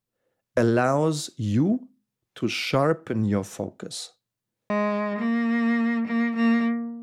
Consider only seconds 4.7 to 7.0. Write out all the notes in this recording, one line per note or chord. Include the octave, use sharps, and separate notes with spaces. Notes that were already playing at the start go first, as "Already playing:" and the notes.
Already playing: G#3
A#3
A#3
A#3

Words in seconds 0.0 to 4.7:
allows you to sharpen your focus